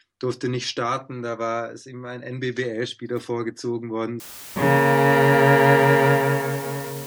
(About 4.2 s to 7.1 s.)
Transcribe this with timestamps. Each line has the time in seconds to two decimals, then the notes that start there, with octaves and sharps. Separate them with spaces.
4.58 C#3 A#3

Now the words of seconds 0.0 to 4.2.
durfte nicht starten, da war es ihm ein NBBL-Spieler vorgezogen worden.